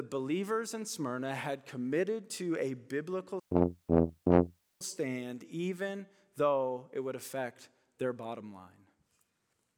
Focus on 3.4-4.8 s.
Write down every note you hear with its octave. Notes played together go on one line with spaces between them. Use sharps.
F2
E2
F2